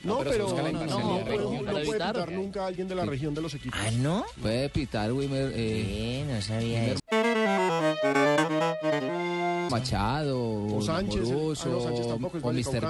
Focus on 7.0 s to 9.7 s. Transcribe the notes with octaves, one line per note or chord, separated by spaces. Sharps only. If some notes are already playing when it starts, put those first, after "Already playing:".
A3 E5
A#3
A3
G3
F#3
E3
D#3 D#5
C#3
C#3 D5
D3
D#3
E3
D#3 D#5
E3
D#3 D#5
D3
C3
F3
F5